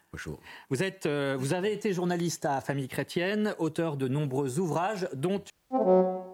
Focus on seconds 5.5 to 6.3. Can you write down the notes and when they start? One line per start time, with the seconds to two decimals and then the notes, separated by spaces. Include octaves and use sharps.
5.73 C4
5.78 A3
5.84 F#3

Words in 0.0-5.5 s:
Bonjour. Vous, êtes, euh, vous avez été journaliste à Famille Chrétienne, auteur de nombreux ouvrages, dont